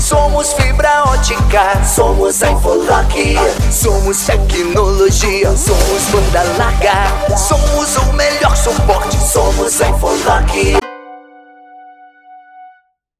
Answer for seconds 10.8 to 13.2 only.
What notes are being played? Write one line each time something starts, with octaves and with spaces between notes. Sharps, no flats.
D4 B4 C5 F#5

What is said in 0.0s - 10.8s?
Somos fibra ótica, somos a Infolock. Somos tecnologia, somos banda larga. Somos o melhor suporte, somos a Infolock.